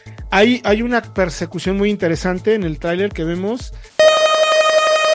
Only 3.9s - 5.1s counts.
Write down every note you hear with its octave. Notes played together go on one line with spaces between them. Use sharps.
D#5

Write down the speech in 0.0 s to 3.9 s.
Hay, hay una persecución muy interesante en el tráiler que vemos